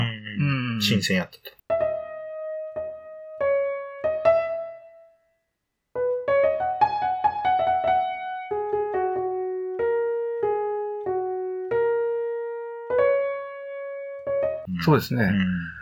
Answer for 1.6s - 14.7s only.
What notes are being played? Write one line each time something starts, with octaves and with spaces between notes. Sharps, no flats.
E5
D#5
D#5
C#5
D#5
E5
B4
C#5
D#5
F#5
G#5
F#5
G#5
F#5
E5
F#5
E5
F#5
G#4
G#4
F#4
F#4
A#4
G#4
F#4
A#4
B4
C#5
C#5
D#5